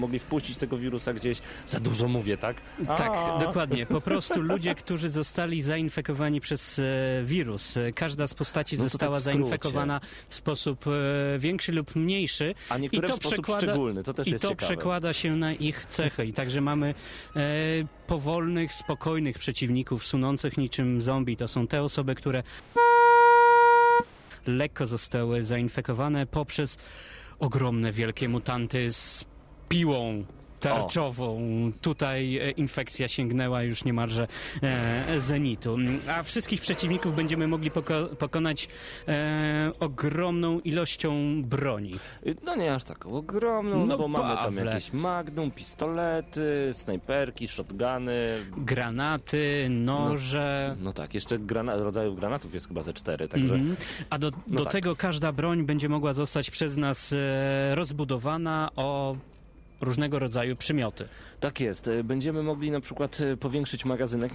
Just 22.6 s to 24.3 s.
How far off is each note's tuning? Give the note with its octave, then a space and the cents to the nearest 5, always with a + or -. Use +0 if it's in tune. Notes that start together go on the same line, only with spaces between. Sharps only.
A#4 +30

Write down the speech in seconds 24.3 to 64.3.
lekko zostały zainfekowane poprzez ogromne, wielkie mutanty z piłą tarczową. Tutaj e, infekcja sięgnęła już niemalże e, zenitu. A wszystkich przeciwników będziemy mogli poko- pokonać e, ogromną ilością broni. No nie aż taką ogromną, no, No, bo mamy tam jakieś magnum, pistolety, snajperki, shotguny. Granaty, noże. No tak, jeszcze grana rodzajów granatów jest chyba ze cztery, także Mhm. A do, No do tak. tego każda broń będzie mogła zostać przez nas e, rozbudowana o różnego rodzaju przymioty. tak jest. Y, Będziemy mogli na przykład y, powiększyć magazynek.